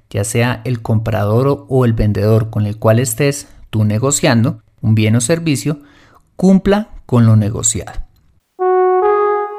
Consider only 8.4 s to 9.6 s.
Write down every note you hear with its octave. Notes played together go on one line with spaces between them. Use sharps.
F#4
G#4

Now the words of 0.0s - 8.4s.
ya sea el comprador o el vendedor con el cual estés tú negociando un bien o servicio, cumpla con lo negociado.